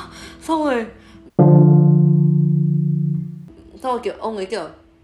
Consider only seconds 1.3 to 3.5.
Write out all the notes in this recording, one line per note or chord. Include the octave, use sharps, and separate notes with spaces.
D3 F3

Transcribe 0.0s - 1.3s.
xong rồi